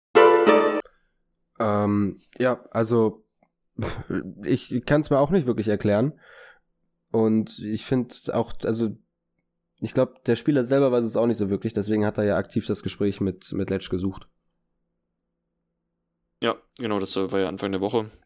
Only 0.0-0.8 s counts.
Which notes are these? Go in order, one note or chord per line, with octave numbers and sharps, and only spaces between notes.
F4 A4 B4 D5
D#4 A4 D5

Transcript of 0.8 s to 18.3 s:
Ähm, ja, also ich kann es mir auch nicht wirklich erklären. Und ich finde auch, also ich glaube, der Spieler selber weiß es auch nicht so wirklich, deswegen hat er ja aktiv das Gespräch mit, mit Letsch gesucht. Ja, genau, das war ja Anfang der Woche,